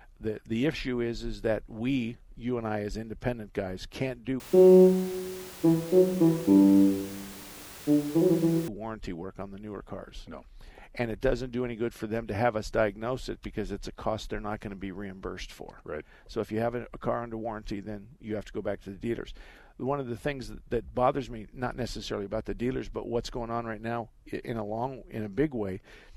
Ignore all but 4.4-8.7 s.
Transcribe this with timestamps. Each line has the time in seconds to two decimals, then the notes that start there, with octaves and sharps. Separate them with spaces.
4.53 F#3
5.64 E3
5.92 F#3
6.20 E3
6.48 G2
7.87 D3
8.15 E3
8.22 F#3
8.29 E3
8.42 E3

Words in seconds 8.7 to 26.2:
warranty work on the newer cars. No. and it doesn't do any good for them to have us diagnose it because it's a cost they're not going to be reimbursed for. Right. So if you have a, a car under warranty, then you have to go back to the dealers. One of the things that, that bothers me, not necessarily about the dealers, but what's going on right now in a long, in a big way,